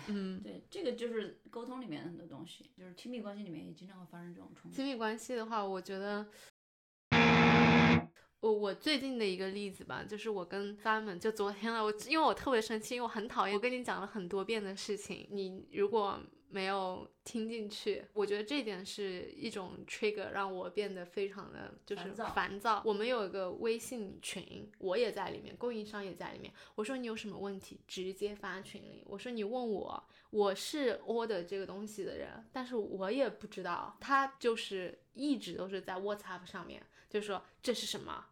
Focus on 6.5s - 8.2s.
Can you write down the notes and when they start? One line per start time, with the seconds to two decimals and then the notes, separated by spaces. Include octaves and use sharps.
7.12 E2 A#3